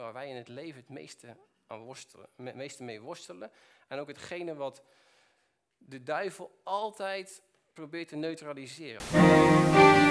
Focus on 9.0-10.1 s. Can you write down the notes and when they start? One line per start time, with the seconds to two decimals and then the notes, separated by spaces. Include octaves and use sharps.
9.12 F2 D#3 F3
9.73 D4 G4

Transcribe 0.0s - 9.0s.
waar wij in het leven het meeste, aan worstelen, meeste mee worstelen. En ook hetgene wat de duivel altijd probeert te neutraliseren